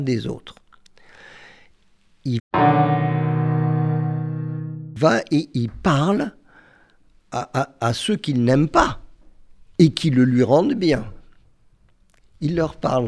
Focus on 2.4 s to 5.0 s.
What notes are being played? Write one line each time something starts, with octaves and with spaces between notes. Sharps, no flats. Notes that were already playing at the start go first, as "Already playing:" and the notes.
F#2 B2 D3 D#3